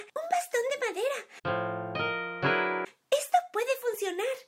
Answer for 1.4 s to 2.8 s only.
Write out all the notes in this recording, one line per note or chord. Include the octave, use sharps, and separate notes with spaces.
A2 F3
A#4 D#5
F#3 D4 E4 G#4 A#4 B4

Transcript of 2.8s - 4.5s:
Esto puede funcionar.